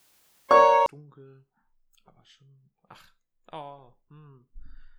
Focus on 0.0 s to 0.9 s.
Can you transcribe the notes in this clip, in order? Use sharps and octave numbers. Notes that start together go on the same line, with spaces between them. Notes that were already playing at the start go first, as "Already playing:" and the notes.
A#4 C#5 D5 F#5 C#6